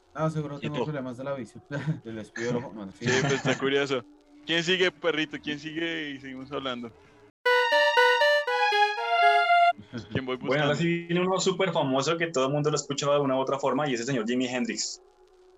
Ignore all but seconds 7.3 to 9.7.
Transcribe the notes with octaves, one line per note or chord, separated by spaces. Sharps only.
B4 A#5
D5
B4
D5
B4 G#5
G#4
A#4 F5
G#4